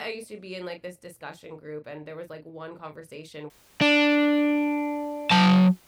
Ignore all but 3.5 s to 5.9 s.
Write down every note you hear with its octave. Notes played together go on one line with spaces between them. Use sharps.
D4
F#3 A5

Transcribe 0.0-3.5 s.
i used to be in like this discussion group and there was like one conversation